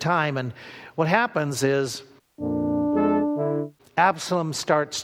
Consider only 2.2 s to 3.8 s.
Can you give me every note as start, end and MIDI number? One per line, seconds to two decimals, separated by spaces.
2.41 2.86 41
2.41 2.86 46
2.41 3.60 62
2.94 3.20 41
2.94 3.20 56
2.94 3.20 69
3.37 3.62 50
3.37 3.62 64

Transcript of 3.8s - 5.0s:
Absalom starts